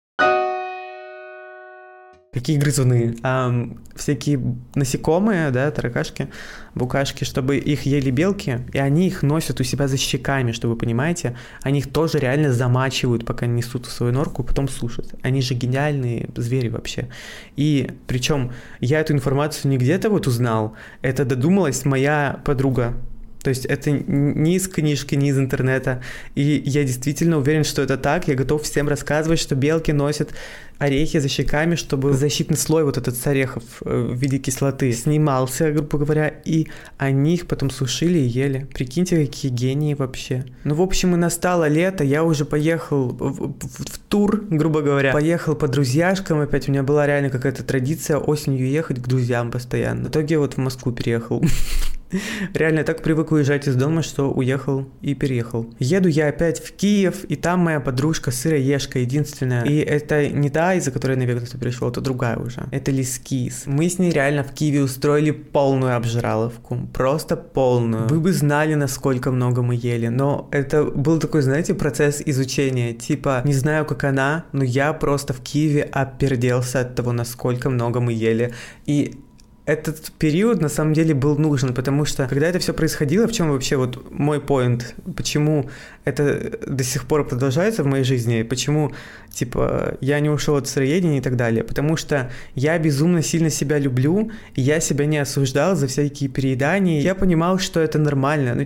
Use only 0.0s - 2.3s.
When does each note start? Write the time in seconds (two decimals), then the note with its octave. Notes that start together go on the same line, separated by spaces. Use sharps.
0.19 F#4 D#5 D#6 F#6